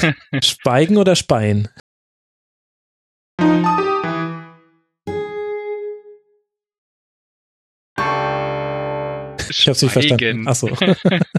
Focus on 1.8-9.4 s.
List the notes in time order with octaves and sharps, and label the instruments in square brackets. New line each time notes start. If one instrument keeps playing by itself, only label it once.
[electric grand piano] F3 D#4
A5 D#6
G4
E3
[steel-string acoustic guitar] G#4
[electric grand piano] C#2 [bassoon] D4 [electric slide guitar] G4 A4 [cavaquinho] C#6